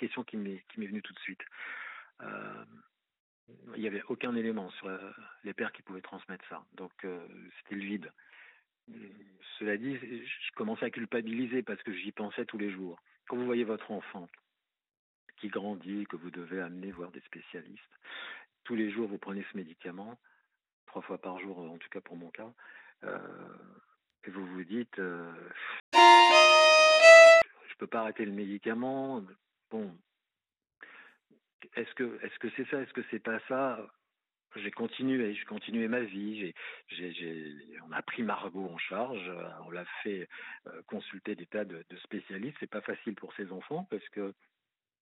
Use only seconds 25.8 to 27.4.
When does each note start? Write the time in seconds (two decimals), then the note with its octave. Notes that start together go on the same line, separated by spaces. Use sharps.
25.94 F4 A#5
26.33 D#5
27.01 E5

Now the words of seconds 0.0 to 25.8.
question qui m'est, venue tout de suite. il n'y avait aucun élément sur les pères qui pouvaient transmettre ça. Donc, c'était le vide. Cela dit, je commençais à culpabiliser parce que j'y pensais tous les jours. Quand vous voyez votre enfant qui grandit, que vous devez amener voir des spécialistes, tous les jours vous prenez ce médicament, trois fois par jour en tout cas pour mon cas, euh, et vous vous dites, euh,